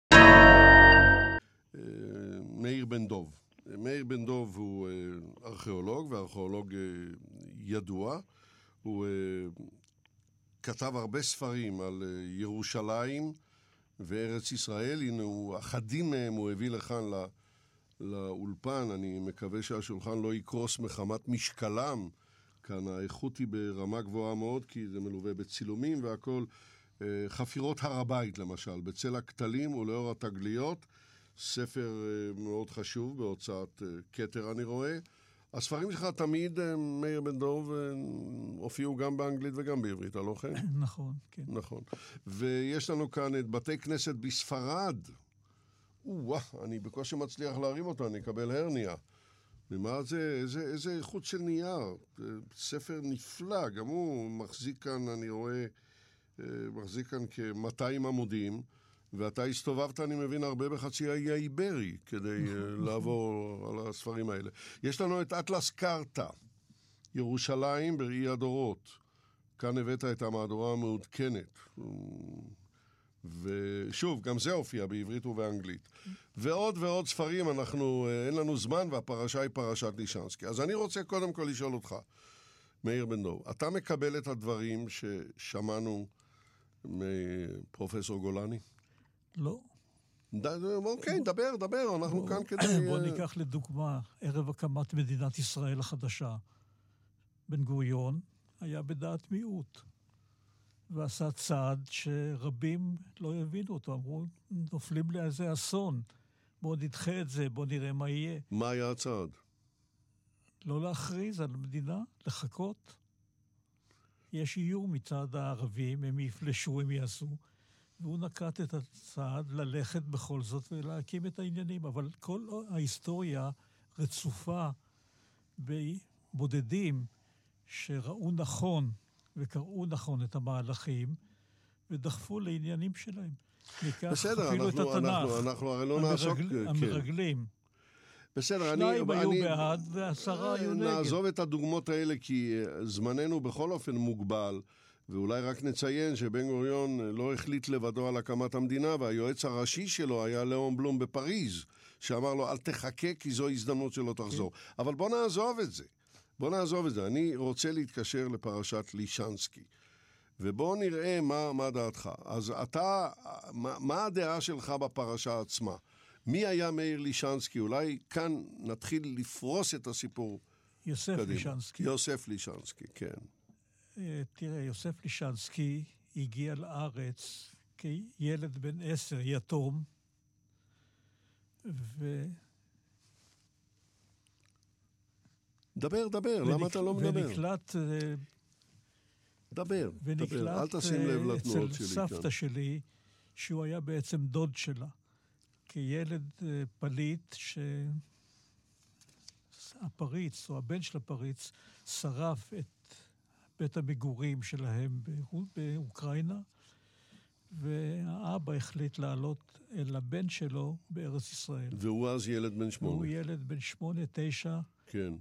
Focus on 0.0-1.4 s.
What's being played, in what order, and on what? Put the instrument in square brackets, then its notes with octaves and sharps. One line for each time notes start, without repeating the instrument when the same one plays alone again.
[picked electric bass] F#1 [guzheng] E4 C#5 D#5 [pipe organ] A#5 G6